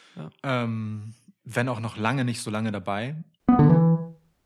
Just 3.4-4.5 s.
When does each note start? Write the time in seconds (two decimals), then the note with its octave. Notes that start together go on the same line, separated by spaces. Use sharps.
3.49 B3
3.59 D3
3.69 E3